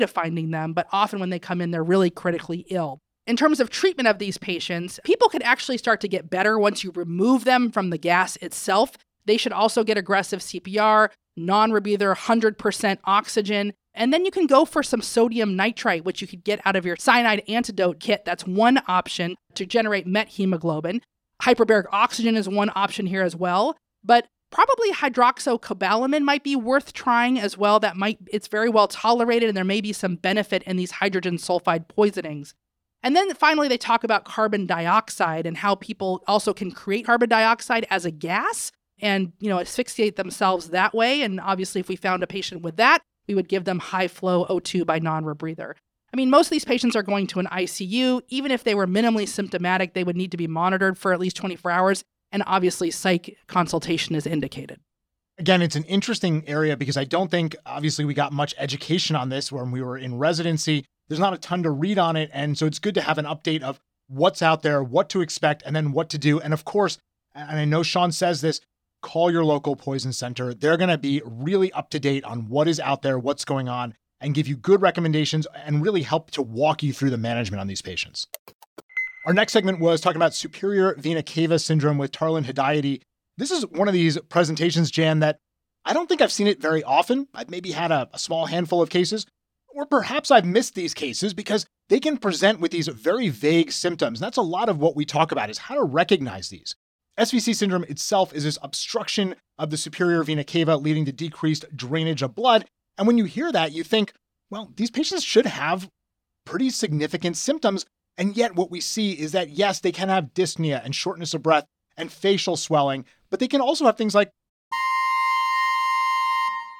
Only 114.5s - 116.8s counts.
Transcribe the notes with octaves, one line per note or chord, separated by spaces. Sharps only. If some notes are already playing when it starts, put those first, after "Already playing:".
A#5 C6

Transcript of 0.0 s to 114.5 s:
to finding them, but often when they come in, they're really critically ill. In terms of treatment of these patients, people can actually start to get better once you remove them from the gas itself. They should also get aggressive CPR, non rebreather, 100% oxygen. And then you can go for some sodium nitrite, which you could get out of your cyanide antidote kit. That's one option to generate met hemoglobin. Hyperbaric oxygen is one option here as well. But probably hydroxocobalamin might be worth trying as well. That might it's very well tolerated and there may be some benefit in these hydrogen sulfide poisonings. And then finally they talk about carbon dioxide and how people also can create carbon dioxide as a gas and, you know, asphyxiate themselves that way and obviously if we found a patient with that, we would give them high flow O2 by non-rebreather. I mean, most of these patients are going to an ICU. Even if they were minimally symptomatic, they would need to be monitored for at least 24 hours and obviously psych consultation is indicated. Again, it's an interesting area because I don't think, obviously, we got much education on this when we were in residency. There's not a ton to read on it. And so it's good to have an update of what's out there, what to expect, and then what to do. And of course, and I know Sean says this, call your local poison center. They're going to be really up to date on what is out there, what's going on, and give you good recommendations and really help to walk you through the management on these patients. Our next segment was talking about superior vena cava syndrome with Tarlan Hedayati. This is one of these presentations, Jan, that I don't think I've seen it very often. I've maybe had a, a small handful of cases, or perhaps I've missed these cases because they can present with these very vague symptoms. And that's a lot of what we talk about is how to recognize these. SVC syndrome itself is this obstruction of the superior vena cava leading to decreased drainage of blood. And when you hear that, you think, well, these patients should have pretty significant symptoms and yet, what we see is that yes, they can have dyspnea and shortness of breath and facial swelling, but they can also have things like